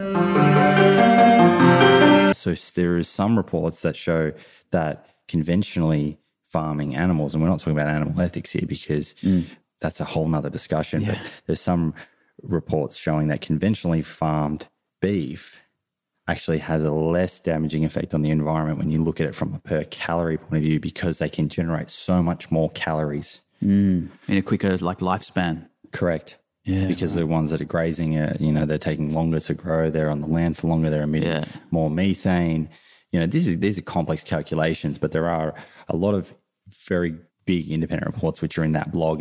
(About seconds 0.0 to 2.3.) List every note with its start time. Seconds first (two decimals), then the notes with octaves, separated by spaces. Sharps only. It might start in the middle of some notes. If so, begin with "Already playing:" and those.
Already playing: G3
0.15 F3
0.35 D3
0.56 D3
0.77 G4
0.98 A#3
1.18 A#3
1.39 F3
1.59 C3 F3
1.81 G4
2.01 G3 D4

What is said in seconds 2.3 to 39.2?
So there is some reports that show that conventionally farming animals, and we're not talking about animal ethics here because Mm. that's a whole nother discussion. But there's some reports showing that conventionally farmed beef actually has a less damaging effect on the environment when you look at it from a per calorie point of view because they can generate so much more calories. Mm. in a quicker like lifespan. Correct. Yeah, Because the ones that are grazing, you know, they're taking longer to grow. They're on the land for longer. They're emitting Yeah. more methane. You know, these are these are complex calculations, but there are a lot of very big independent reports which are in that blog.